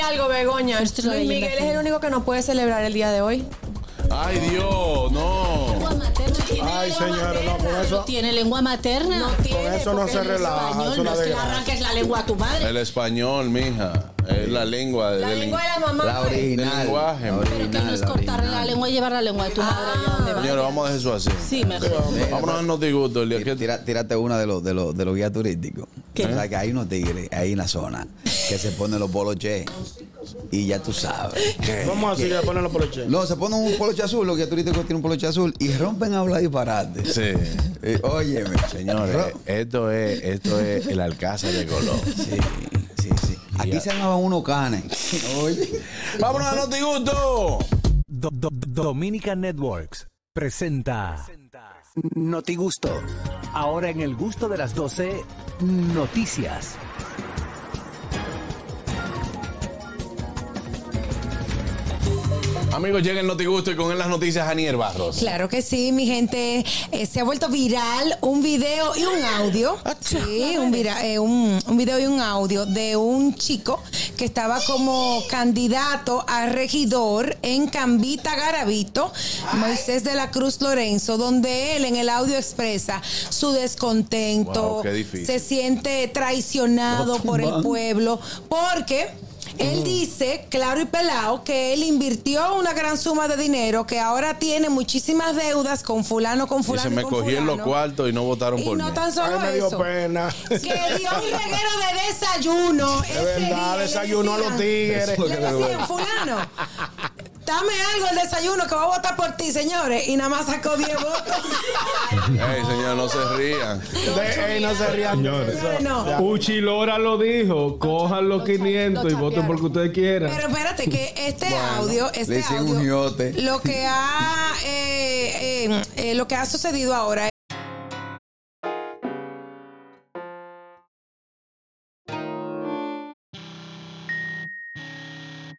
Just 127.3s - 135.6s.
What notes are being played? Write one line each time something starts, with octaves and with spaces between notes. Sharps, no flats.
G#2 C#3 F3 F#3 C4 G#4
G#2 F3 F#3 B4 B5
D#4 F4 G#4 A#4 F#5 G#5
C#3 G3 B3
F3
D#3 A3 D#4 F4 C#5
D4
E3 G3
A#6
D#3 C#4